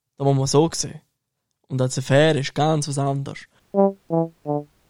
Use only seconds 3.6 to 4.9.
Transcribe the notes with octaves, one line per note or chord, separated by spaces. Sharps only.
G3
E3
D3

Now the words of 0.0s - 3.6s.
da muss man so sehen. Und als Fähre ist ganz was anderes.